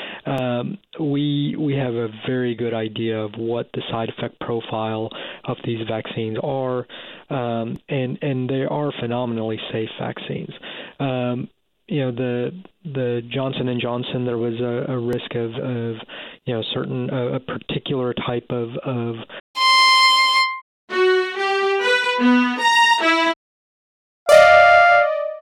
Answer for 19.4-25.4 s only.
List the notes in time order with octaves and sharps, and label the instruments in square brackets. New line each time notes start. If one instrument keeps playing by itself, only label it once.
[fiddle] C6
[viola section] F#4
G4
B4
B3
A#5
E4
[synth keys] D5 D#5 [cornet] F5